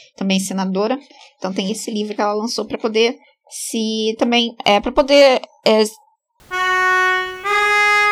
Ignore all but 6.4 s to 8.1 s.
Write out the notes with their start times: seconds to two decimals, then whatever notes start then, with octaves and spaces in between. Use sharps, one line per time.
6.52 F#4
7.45 G#4